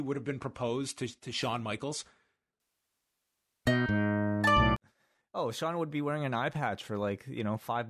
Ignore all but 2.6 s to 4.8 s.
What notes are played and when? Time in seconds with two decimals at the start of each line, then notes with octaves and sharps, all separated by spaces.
3.67 B2 D#4
3.89 G#2
4.44 D5 A5
4.57 B1 A2